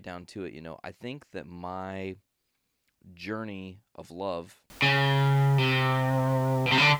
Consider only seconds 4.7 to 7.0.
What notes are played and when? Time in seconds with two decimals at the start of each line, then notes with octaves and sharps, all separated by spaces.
4.82 C#3
5.58 C3
6.66 B2
6.72 C3
6.78 C#3
6.81 D3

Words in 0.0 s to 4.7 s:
down to it. You know, I think that my journey of love,